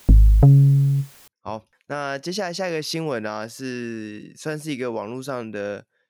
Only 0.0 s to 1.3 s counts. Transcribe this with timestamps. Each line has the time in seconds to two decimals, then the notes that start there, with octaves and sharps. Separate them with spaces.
0.09 G#1
0.43 C#3